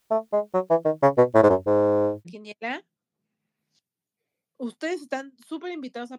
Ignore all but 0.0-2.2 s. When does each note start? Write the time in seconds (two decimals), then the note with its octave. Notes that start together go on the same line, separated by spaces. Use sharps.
0.11 A3
0.33 G#3
0.54 F#3
0.70 E3
0.85 D#3
1.03 C#3
1.18 B2
1.35 A2
1.43 G#2
1.50 F#2
1.67 G#2